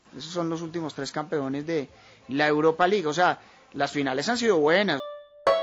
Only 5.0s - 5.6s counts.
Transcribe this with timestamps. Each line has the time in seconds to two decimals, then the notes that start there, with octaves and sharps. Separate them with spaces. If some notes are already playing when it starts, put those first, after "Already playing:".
Already playing: D5
5.47 C#5 E5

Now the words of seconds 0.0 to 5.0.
Esos son los últimos tres campeones de la Europa League. O sea, las finales han sido buenas.